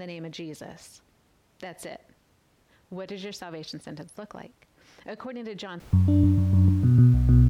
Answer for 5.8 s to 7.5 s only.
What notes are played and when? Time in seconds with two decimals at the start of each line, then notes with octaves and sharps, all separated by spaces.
5.93 F#2
6.08 D4
6.23 F#2
6.38 F#2
6.53 F#2
6.68 F#2
6.83 B2
6.98 B2
7.14 B1
7.29 B2